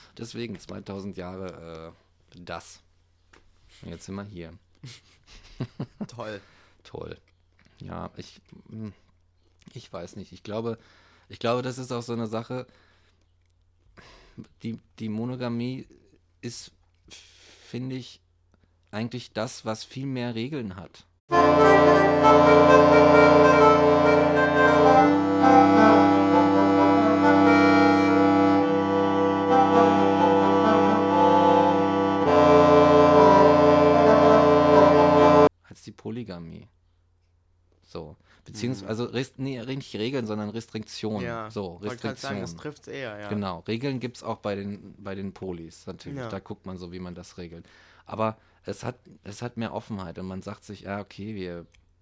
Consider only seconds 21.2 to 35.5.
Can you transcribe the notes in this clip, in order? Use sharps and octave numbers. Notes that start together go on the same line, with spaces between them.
F2 D3 F4
A4
G4
F4
G4
A4
A#4
C5
A#4
A#4
C5
A#4
A4
A#4
C5
C5
A#4
C4
G2 E3 D4
C4
A3
G3
G3
F3
G3
G3
A#3
A3
D4
A#4
G2 E3
C4
A#3
G3
F3
G3
A3
G3
A3
F3
F2 D3
G3
A#3
A3
A#3
A3
G3
F3
F3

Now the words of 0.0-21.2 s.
Deswegen 2000 Jahre äh, das. Und jetzt sind wir hier. Toll. Toll. Ja, ich, hm, ich weiß nicht. Ich glaube, ich glaube, das ist auch so eine Sache. Die, die Monogamie ist, finde ich, eigentlich das, was viel mehr Regeln hat